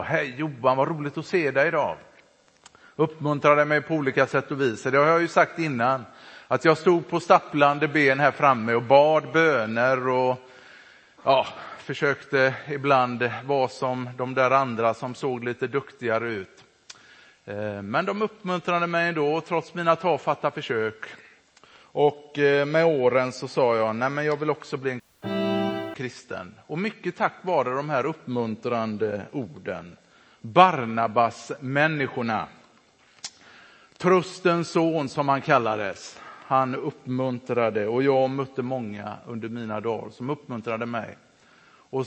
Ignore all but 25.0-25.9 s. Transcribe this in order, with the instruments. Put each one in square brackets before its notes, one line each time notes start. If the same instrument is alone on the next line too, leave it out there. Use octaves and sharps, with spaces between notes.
[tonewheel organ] A2 G3 [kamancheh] E4 G4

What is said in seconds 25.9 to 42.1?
kristen. Och mycket tack vare de här uppmuntrande orden. Barnabas människorna. Tröstens son som han kallades. Han uppmuntrade och jag mötte många under mina dagar som uppmuntrade mig och